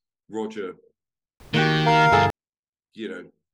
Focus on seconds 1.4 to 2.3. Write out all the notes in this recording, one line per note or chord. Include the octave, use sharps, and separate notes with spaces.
D#3 A#3 F#4 G4
A#4 F5
D2 G2 E4 G#4 A4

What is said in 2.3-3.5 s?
you know,